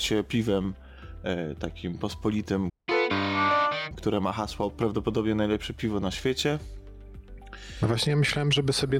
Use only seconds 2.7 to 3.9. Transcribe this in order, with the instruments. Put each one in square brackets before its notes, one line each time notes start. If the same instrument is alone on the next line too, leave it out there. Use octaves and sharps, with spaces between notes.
[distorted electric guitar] B3 [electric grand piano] F4 A4 B4
[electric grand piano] G2 [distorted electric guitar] D#4 F4
[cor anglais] D4
[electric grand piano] D5
[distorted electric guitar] D#3